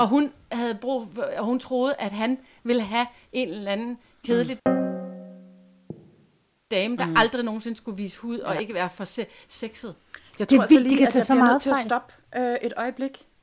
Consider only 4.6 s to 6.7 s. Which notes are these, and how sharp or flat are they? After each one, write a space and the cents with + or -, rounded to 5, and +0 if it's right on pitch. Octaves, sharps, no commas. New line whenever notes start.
F#3 +15 C4 +0 D#5 +0